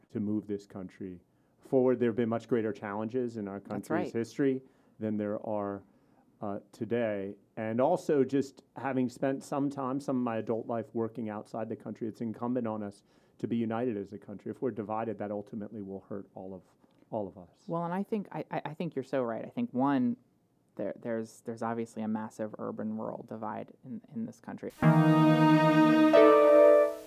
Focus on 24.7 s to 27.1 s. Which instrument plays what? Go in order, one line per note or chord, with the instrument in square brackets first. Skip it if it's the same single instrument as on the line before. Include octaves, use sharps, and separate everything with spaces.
[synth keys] D#3 E3 A#3 [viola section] D#4
[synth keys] A4 B4 E5 [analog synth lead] D5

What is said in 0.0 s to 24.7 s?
to move this country forward. There have been much greater challenges in our country's right. history than there are uh, today. And also, just having spent some time, some of my adult life working outside the country, it's incumbent on us to be united as a country. If we're divided, that ultimately will hurt all of all of us. Well, and I think I, I think you're so right. I think one, there, there's there's obviously a massive urban rural divide in, in this country.